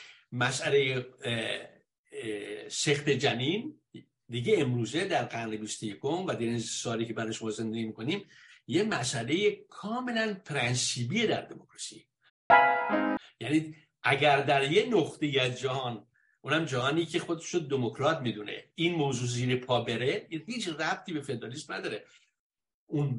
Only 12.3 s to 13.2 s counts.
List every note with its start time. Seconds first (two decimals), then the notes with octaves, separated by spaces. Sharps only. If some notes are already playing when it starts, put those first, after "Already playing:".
12.50 B4 E5 F5 G#5 A#5 B5
12.89 G#3 C4 D#4